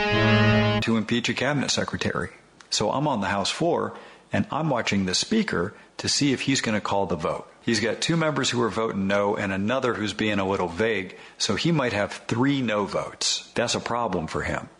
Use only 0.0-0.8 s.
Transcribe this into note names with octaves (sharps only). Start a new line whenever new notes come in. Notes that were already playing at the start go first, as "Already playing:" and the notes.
Already playing: G#3
A2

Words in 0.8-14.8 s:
to impeach a cabinet secretary. So I'm on the House floor, and I'm watching the speaker to see if he's going to call the vote. He's got two members who are voting no and another who's being a little vague, so he might have three no votes. That's a problem for him.